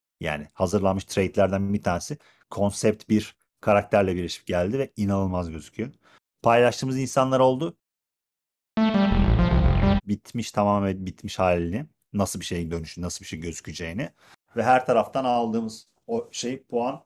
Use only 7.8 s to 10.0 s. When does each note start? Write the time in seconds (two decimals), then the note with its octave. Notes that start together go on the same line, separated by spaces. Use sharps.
8.77 A3
8.94 G3
9.11 E1
9.24 A1
9.39 F3
9.51 C2
9.64 F1
9.83 G3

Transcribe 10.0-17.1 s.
Bitmiş tamamen bitmiş halini. Nasıl bir şey dönüşü, nasıl bir şey gözükeceğini. Ve her taraftan aldığımız o şey puan.